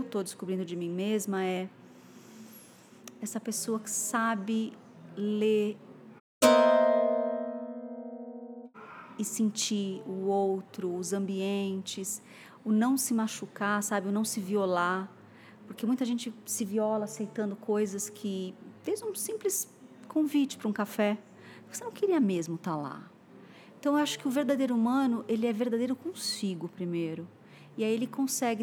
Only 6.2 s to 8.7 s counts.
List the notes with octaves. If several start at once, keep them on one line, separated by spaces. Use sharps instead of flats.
A#3 B3 A#4 C5 D#5 E5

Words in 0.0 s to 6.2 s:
estou descobrindo de mim mesma é essa pessoa que sabe ler